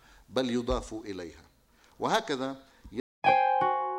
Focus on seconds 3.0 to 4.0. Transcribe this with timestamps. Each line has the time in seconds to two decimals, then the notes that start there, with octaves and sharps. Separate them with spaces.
3.24 C5 G5 G#5
3.61 F#4